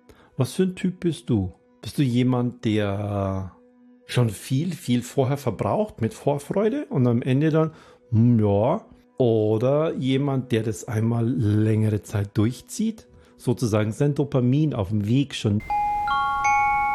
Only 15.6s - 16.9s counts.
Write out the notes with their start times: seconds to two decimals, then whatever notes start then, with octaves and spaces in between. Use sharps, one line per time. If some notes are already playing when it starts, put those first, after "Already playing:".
Already playing: C7
15.70 G#5
16.08 C#6 F6
16.44 G#5 C#7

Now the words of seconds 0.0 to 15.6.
was für ein Typ bist du? Bist du jemand, der schon viel, viel vorher verbraucht mit Vorfreude und am Ende dann, hm, ja, oder jemand, der das einmal längere Zeit durchzieht, sozusagen sein Dopamin auf dem Weg schon